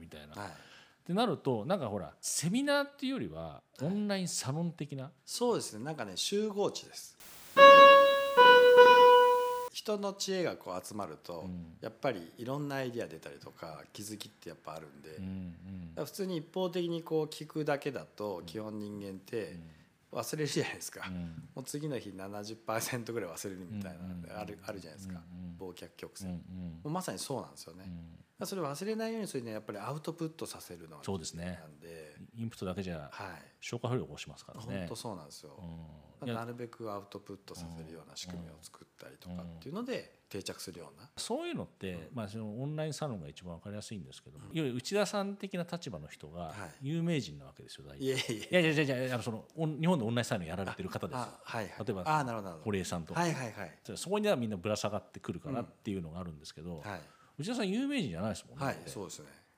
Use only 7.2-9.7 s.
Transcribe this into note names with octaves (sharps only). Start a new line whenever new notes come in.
C#5
B4
B4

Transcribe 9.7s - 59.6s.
人の知恵がこう集まると、ん。やっぱりいろんなアイディア出たりとか気づきってやっぱあるんで、うんうん。普通に一方的にこう聞くだけだと基本人間って忘れるじゃないですか、ん。もう次の日70%ぐらい忘れるみたいなうん。のあるあるじゃないですか、忘却曲線、もん。うまさにそうなんですよね、それを忘れないようにするにはやっぱりアウトプットさせるのがそうですね。なんで。インプットだけじゃはい。消化不良を起こしますからね。本当そうなんですよ、うん。なるべくアウトプットさせるような仕組みを作ったりとかっていうので定着するような、そういうのって、まあ、そのオンラインサロンが一番わかりやすいんですけども、いわゆる内田さん的な立場の人がはい。有名人なわけですよ大体。いえいえ。いやいやいやいやいやあのその日本でオンラインサロンやられてる方ですはいはい。例えばあなるほどなるほど。堀江さんとか、はいはいはい。そこにはみんなぶら下がってくるからっていうのがあるんですけど、はい内田さん有名人じゃないですもんね、はいそうですね。